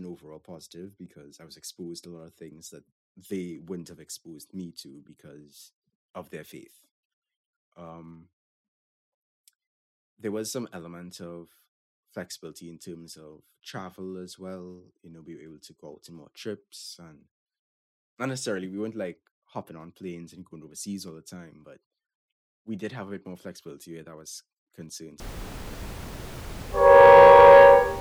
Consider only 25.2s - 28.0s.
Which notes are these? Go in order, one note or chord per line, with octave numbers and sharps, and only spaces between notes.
G4 A#4 B4 C#5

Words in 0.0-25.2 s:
an overall positive because I was exposed to a lot of things that they wouldn't have exposed me to because of their faith. Um, there was some element of flexibility in terms of travel as well. You know, we were able to go out on more trips and not necessarily we weren't like hopping on planes and going overseas all the time, but we did have a bit more flexibility where that was concerned